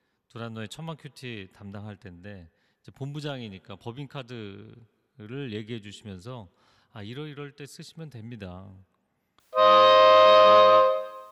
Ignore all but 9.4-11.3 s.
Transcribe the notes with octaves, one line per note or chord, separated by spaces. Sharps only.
C5 D#5 D#6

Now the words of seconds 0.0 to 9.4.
두란노의 천만 큐티 담당할 텐데 본부장이니까 법인카드를 얘기해 주시면서 아 이러 이럴 때 쓰시면 됩니다.